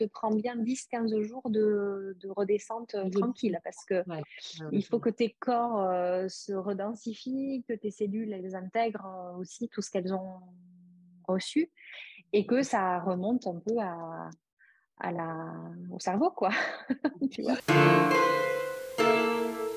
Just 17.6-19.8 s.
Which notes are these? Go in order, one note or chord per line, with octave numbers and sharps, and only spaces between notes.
D3 F3 A3 A#3 E4
B4 C5
A#3 E4 A4